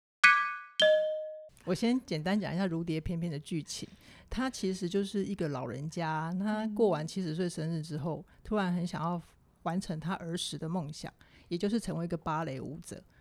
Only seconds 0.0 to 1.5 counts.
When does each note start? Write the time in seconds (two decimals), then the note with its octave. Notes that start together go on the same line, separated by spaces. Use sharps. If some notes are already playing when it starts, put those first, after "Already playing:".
0.24 D6 F#6 G#6 B6 C#7 D#7
0.80 D#5 G7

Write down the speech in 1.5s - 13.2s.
我先简单讲一下《如蝶翩翩》的剧情。他其实就是一个老人家，他过完七十岁生日之后，突然很想要完成他儿时的梦想，也就是成为一个芭蕾舞者。